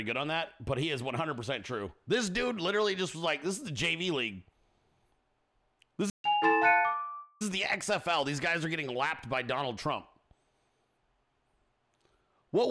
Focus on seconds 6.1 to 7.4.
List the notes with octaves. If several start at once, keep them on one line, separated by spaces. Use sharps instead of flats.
G#5 F7
E4 A4 G#5 C6 A6 E7
F5 A5 F#6 A6 C#7 D#7
D6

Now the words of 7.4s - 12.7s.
is the XFL. These guys are getting lapped by Donald Trump. What